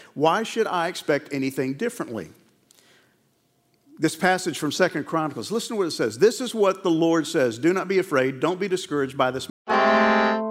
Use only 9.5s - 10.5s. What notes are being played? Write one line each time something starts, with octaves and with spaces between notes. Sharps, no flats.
G#3 A3 C4 G4 A5 C6